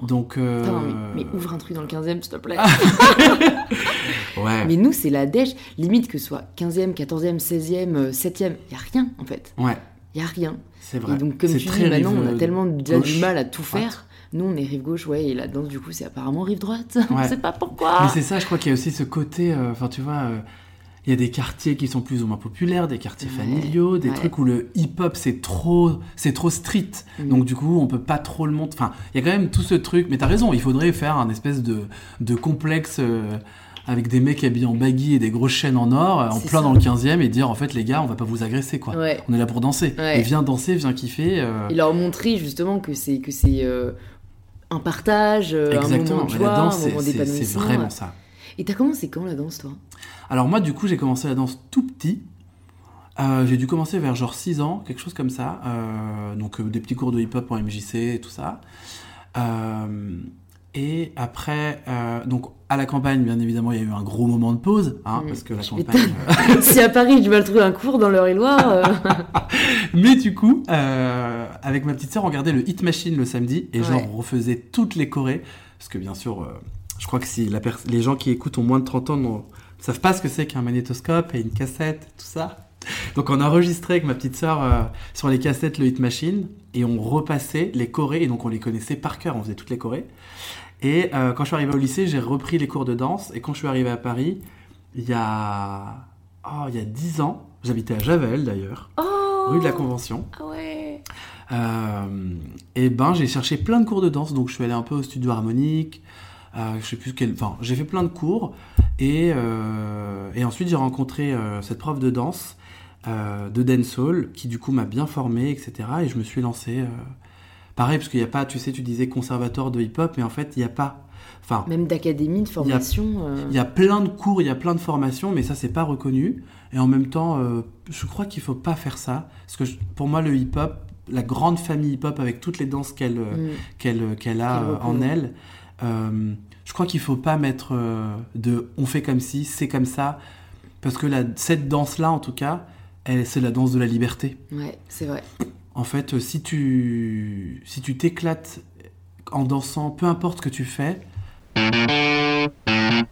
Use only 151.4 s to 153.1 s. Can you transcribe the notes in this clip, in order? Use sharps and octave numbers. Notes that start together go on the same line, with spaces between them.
A2
A#2
D3
A2
A#2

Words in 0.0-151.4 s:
Donc, euh, Putain, mais, mais ouvre un truc dans le 15e, s'il te plaît. ouais, mais nous, c'est la dèche. Limite que ce soit 15e, 14e, 16e, euh, 7e, il y a rien en fait. ouais, Il y a rien. c'est vrai. Et donc, comme tu dis, maintenant, on a tellement déjà du mal à tout faire. Nous, on est rive gauche, ouais, et la danse, du coup, c'est apparemment rive droite. Ouais. on sait pas pourquoi. Mais c'est ça, je crois qu'il y a aussi ce côté, euh, enfin tu vois, euh, il y a des quartiers qui sont plus ou moins populaires, des quartiers Ouais, familiaux, des ouais. trucs où le hip-hop c'est trop, c'est trop street. Mm. Donc du coup, on peut pas trop le montrer. Enfin, il y a quand même tout ce truc. Mais t'as raison, il faudrait faire un espèce de, de complexe. euh, avec des mecs habillés en baggy et des grosses chaînes en or, en plein ça. dans le 15e, et dire en fait, les gars, on va pas vous agresser quoi. Ouais. On est là pour danser. Et viens danser, viens kiffer. euh, Et leur montrer justement que c'est que c'est euh, un partage, euh, un Exactement. moment de joie, la danse, un c'est- moment vraiment ça. Et t'as commencé quand la danse, toi? Alors moi, du coup, j'ai commencé la danse tout petit. Euh, j'ai dû commencer vers genre 6 ans, quelque chose comme ça. Euh, donc euh, des petits cours de hip-hop en MJC et tout ça. Et après, donc à la campagne, bien évidemment, il y a eu un gros moment de pause, hein, Mm, parce que la campagne. Si à Paris, tu vas trouver un cours dans l'Eure-et-Loire. euh, Mais du coup, avec ma petite sœur, on regardait le Hit Machine le samedi et genre Ouais. on refaisait toutes les chorés. Parce que bien sûr, euh, je crois que si la les gens qui écoutent ont moins de 30 ans ne savent pas ce que c'est qu'un magnétoscope et une cassette, tout ça. Donc on enregistrait avec ma petite sœur euh, sur les cassettes le Hit Machine et on repassait les chorés et donc on les connaissait par cœur, on faisait toutes les chorés. Et euh, quand je suis arrivé au lycée, j'ai repris les cours de danse et quand je suis arrivé à Paris, il y a oh, il y a 10 ans, j'habitais à Javel d'ailleurs, Oh rue de la Convention. Ah ouais et ben j'ai cherché plein de cours de danse, donc je suis allé un peu au studio harmonique, euh, je sais plus quel, enfin j'ai fait plein de cours et euh, et ensuite j'ai rencontré euh, cette prof de danse euh, de dancehall qui du coup m'a bien formé etc et je me suis lancé euh, pareil parce qu'il n'y a pas tu sais tu disais conservatoire de hip hop mais en fait il n'y a pas enfin Même d'académie, de formation. euh, il y a plein de cours, il y a plein de formations, mais ça, c'est pas reconnu. Et en même temps, euh, je crois qu'il faut pas faire ça. Parce que je- pour moi, le hip-hop, la grande famille hip-hop avec toutes les danses qu'elle euh, mm. qu'elle qu'elle a euh, en elle, euh, je crois qu'il faut pas mettre euh, de on fait comme si, c'est comme ça. Parce que la, cette danse-là, en tout cas, c'est la danse de la liberté. Ouais, c'est vrai. En fait, euh, si tu si tu t'éclates en dansant, peu importe ce que tu fais,